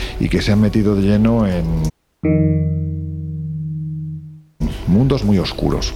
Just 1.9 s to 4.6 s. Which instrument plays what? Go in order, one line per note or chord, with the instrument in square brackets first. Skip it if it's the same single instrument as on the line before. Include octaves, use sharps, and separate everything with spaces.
[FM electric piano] F2 D#3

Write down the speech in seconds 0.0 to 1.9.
y que se han metido de lleno en